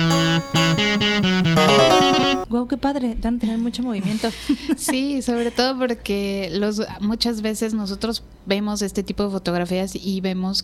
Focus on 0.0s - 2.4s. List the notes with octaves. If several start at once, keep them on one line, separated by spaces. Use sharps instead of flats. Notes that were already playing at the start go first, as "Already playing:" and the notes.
Already playing: E3
C#4
E3 C#4
G#3
G#3
F#3
E3
D#3 F#3
C#3 G#3
C3 E4
F#3 D#4
C#4
D#4
C4
C#4